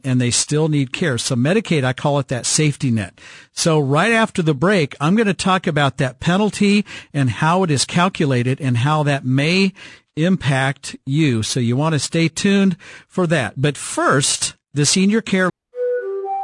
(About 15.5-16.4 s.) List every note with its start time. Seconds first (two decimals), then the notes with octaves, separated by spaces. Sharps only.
15.74 B4
16.00 G4
16.24 G5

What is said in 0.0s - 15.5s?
and they still need care. So Medicaid, I call it that safety net. So right after the break, I'm going to talk about that penalty and how it is calculated and how that may impact you. So you want to stay tuned for that. But first, the Senior Care